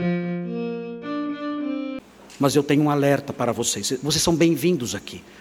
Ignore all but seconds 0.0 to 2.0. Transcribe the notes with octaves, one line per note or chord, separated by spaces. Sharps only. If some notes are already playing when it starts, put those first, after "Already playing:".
Already playing: F3
A#3
D4
D4
C4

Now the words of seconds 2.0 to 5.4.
Mas eu tenho um alerta para vocês. Vocês são bem-vindos aqui.